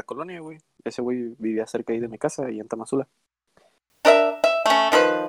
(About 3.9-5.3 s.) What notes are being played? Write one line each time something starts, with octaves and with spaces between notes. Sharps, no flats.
D4 A#4 D#5 E5
E5
A3 C#4
D#3 F3 D#4 B4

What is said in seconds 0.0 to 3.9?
colonia, güey. Ese güey vivía cerca ahí de mi casa, ahí en Tamazula.